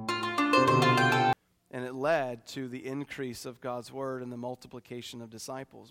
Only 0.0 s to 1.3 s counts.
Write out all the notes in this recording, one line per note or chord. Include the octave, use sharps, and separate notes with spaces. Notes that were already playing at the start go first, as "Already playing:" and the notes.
Already playing: A2
F4
F4
D4
C3 C5
B2 D3 C5
F4
G5
A4